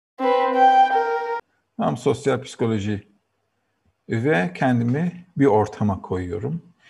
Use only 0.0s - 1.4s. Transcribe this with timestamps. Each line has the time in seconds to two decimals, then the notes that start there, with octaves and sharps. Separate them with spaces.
0.20 C4 B4
0.55 G5
0.94 A#4